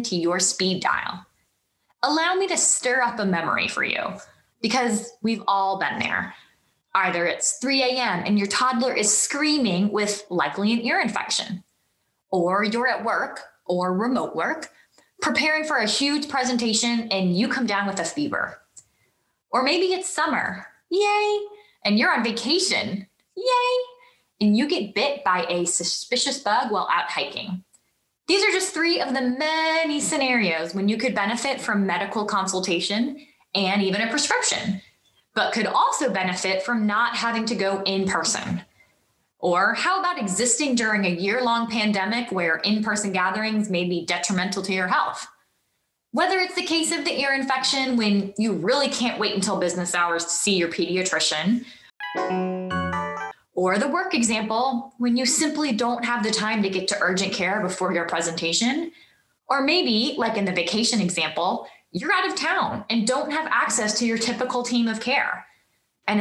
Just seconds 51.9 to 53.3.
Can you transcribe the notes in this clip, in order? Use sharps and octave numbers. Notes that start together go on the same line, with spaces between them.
G#5 B5
E3 A3 C#4 F#4 B4 C5
F#3
F2 C#5 F#5 F#6
A4 D5 B5
A4 G5